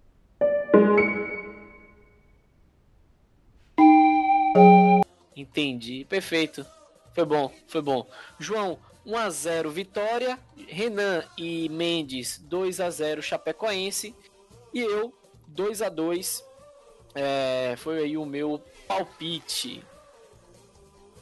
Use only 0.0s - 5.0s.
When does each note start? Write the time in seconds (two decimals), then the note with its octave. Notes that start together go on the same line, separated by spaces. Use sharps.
0.41 D5
0.74 G#3
0.98 C#7
3.78 D#4 G5
4.55 F#3 G#4 C#5 G5